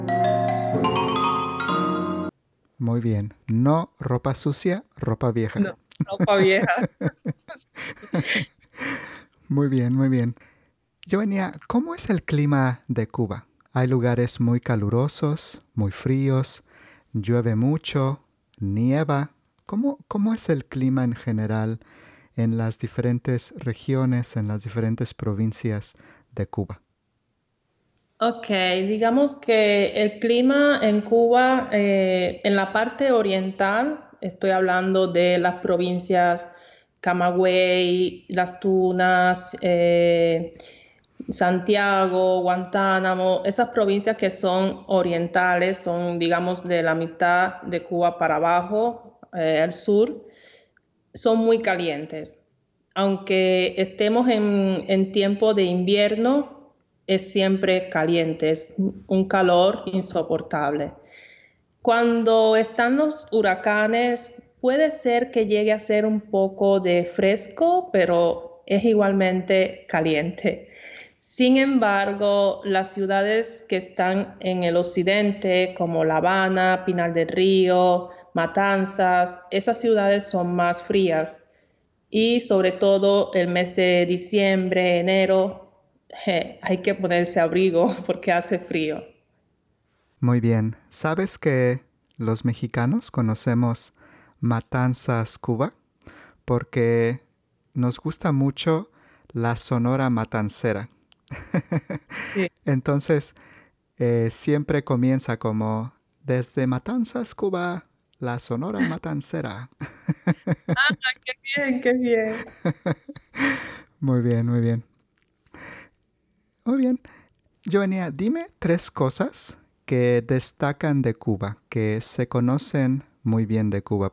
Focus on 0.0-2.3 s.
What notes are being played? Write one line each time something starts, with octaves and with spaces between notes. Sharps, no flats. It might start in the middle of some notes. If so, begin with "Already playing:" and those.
Already playing: A#2 F#3 C4 F#4
F5
D#5
F#5
F2 C#3 A3 C4 F#4
A5 C6
A#5 C#6
C#6
D#6
A#5 C#6
F6
F#2 F3 A#3 D#4 C6 D#6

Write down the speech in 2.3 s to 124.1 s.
Muy bien. No ropa sucia, ropa vieja. No, ropa vieja. muy bien, muy bien. Yo venía, ¿cómo es el clima de Cuba? Hay lugares muy calurosos, muy fríos, llueve mucho, nieva. ¿Cómo, cómo es el clima en general? En las diferentes regiones, en las diferentes provincias de Cuba? Ok, digamos que el clima en Cuba, eh, en la parte oriental, estoy hablando de las provincias Camagüey, Las Tunas, eh, Santiago, Guantánamo, esas provincias que son orientales, son digamos de la mitad de Cuba para abajo, eh, al sur son muy calientes. Aunque estemos en, tiempo de invierno, es siempre caliente, es un calor insoportable. Cuando están los huracanes, puede ser que llegue a ser un poco de fresco, pero es igualmente caliente. Sin embargo, las ciudades que están en el occidente, como La Habana, Pinal del Río, Matanzas, esas ciudades son más frías y sobre todo el mes de diciembre, enero, hay que ponerse abrigo porque hace frío. Muy bien, ¿sabes que los mexicanos conocemos Matanzas, Cuba? Porque nos gusta mucho la sonora matancera. Entonces, eh, siempre comienza como desde Matanzas, Cuba, la Sonora Matancera. ah, qué bien, qué bien. muy bien, muy bien. Muy bien. venía, dime tres cosas que destacan de Cuba, que se conocen muy bien de Cuba.